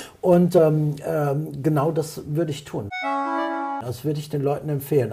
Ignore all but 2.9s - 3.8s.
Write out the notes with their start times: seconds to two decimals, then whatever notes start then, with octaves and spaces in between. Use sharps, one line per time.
2.92 F#5
3.03 C#4 E5
3.26 E4
3.37 D5
3.50 C#4